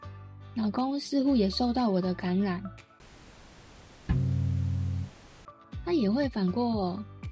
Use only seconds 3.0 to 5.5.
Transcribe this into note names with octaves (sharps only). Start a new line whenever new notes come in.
F#2 C3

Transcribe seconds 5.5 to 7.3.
他也会反过